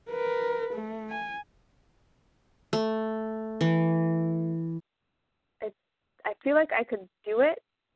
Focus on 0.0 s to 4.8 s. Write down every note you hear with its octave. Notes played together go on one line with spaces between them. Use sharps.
A#4 B4
A3
G#5
A3
E3